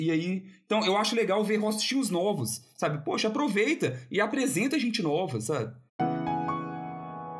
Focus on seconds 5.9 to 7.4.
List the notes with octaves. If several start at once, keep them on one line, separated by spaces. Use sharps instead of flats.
C#3 E3 B3 E4 F#5
G#5
C#6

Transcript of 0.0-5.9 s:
E aí. Então, eu acho legal ver rostinhos novos, sabe? Poxa, aproveita e apresenta gente nova, sabe?